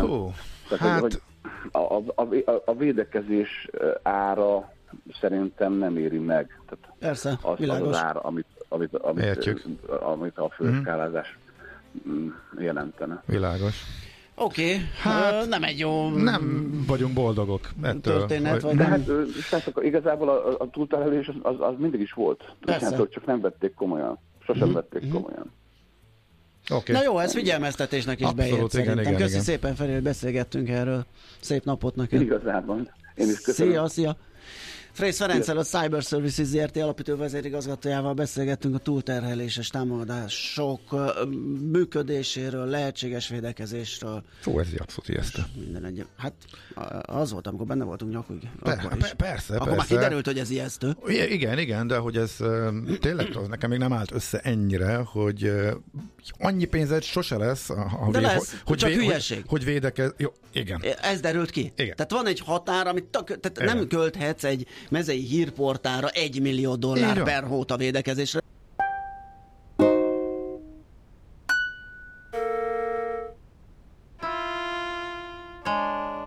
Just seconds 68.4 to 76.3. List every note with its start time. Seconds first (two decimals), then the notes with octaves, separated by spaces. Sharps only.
68.80 G5
69.79 D#4 F#4 C5
71.49 F#6
72.34 A#3 A4
74.22 E4 F4
75.65 G#3 D4 C#5